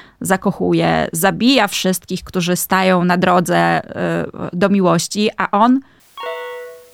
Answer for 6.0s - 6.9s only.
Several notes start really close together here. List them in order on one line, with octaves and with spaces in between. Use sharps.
C#6 A#5 B4 E5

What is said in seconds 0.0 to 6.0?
zakochuje, zabija wszystkich, którzy stają na drodze do miłości, a on